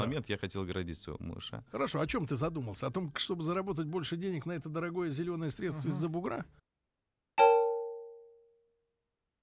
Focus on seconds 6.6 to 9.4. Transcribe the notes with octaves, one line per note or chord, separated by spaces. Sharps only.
A#4 C#5 G5 A5